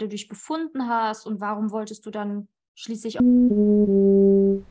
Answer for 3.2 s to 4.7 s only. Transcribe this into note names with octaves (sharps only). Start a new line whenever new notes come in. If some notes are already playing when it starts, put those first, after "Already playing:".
Already playing: B3
G#3
G3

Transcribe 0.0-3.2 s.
du dich befunden hast und warum wolltest du dann schließlich